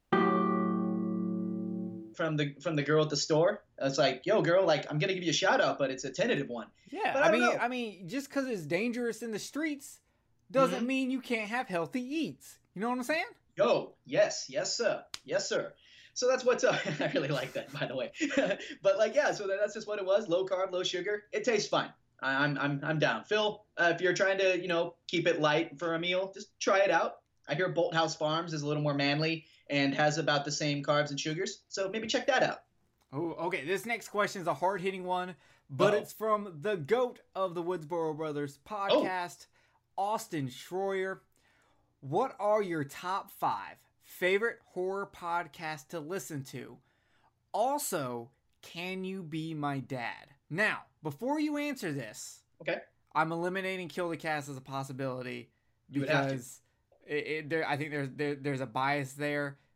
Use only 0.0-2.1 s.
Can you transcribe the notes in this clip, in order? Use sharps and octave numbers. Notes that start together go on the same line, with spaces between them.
A2 F#3 G4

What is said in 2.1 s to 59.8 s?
from the from the girl at the store it's like yo girl like I'm gonna give you a shout out but it's a tentative one Yeah, But I, I mean, know. I mean, just because it's dangerous in the streets doesn't Mhm. mean you can't have healthy eats. You know what I'm saying? Yo, yes, yes, sir, yes, sir. So that's what's up. I really like that, by the way. but like, yeah, so that's just what it was: low carb, low sugar. It tastes fine. I'm, I'm, I'm down. Phil, uh, if you're trying to, you know, keep it light for a meal, just try it out. I hear Bolthouse Farms is a little more manly and has about the same carbs and sugars, so maybe check that out. Oh, okay. This next question is a hard hitting one, but Uh-oh. it's from the goat of the Woodsboro Brothers oh. podcast, Austin Schroyer. What are your top five favorite horror podcasts to listen to? Also, can you be my dad? Now, before you answer this, Okay. I'm eliminating Kill the Cast as a possibility You would have to. because it, it, there, I think there's there, there's a bias there.